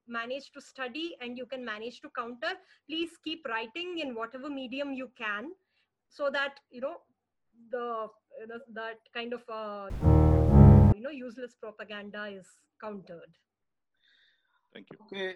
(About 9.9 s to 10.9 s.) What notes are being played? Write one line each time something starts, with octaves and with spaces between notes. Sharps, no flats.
D#2 A#2
C#2 G2